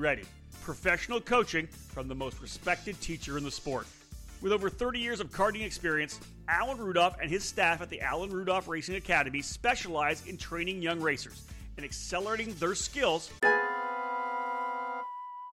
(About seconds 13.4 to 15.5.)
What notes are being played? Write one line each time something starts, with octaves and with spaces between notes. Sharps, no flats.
B3 C4 G#4 B4 F5 G#5 B5 A6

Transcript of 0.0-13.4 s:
ready professional coaching from the most respected teacher in the sport. With over 30 years of karting experience, Alan Rudolph and his staff at the Alan Rudolph Racing Academy specialize in training young racers and accelerating their skills